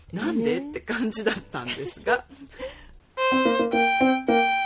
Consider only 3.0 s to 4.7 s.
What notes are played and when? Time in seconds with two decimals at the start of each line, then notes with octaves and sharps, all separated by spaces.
3.18 C5
3.32 C4
3.45 A#3
3.59 A#3
3.73 A#3 G5
4.01 C4
4.28 A#3 G5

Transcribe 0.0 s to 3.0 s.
なんで、えーって感じだったんですが